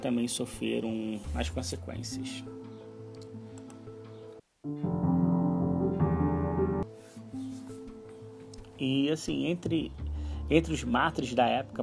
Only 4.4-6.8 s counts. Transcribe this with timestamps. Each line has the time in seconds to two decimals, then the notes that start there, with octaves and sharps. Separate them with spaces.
4.64 D3
4.83 F1
5.03 F2
5.22 F1
5.41 D3
5.61 F1
5.80 G3
5.99 E2
6.19 D3
6.38 D4
6.57 G3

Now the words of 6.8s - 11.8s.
E assim, entre, entre os mártires da época,